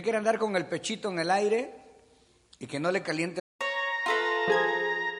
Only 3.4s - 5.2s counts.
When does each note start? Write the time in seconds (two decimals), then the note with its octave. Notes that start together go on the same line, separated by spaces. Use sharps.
3.61 C#5 A#5
4.06 F4 A4 B4
4.48 F3 G#4 G#6